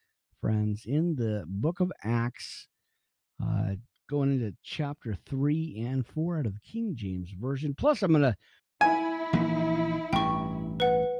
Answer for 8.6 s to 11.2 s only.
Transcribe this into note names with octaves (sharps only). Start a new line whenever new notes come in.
E4 G#5
A#1 E3 A#3
A1 G2 G5 C#6
B4 F#5